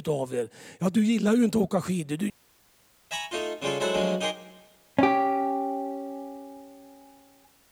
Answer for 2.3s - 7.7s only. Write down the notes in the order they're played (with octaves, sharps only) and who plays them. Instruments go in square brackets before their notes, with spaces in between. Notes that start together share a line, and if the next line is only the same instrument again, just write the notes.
[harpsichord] E5 G#5 A#5 B5 C#6
A3 D#4 F4
C#3 G3 G#3 F4 A4
F#3 G#3 E4 A4 C5 F#5
D2 D3 F3 F#3 G#3
D#4 G4 G#4 A#4 C6
[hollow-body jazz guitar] C#4 G4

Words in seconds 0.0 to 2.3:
av er, ja du gillar ju inte att åka skidor, du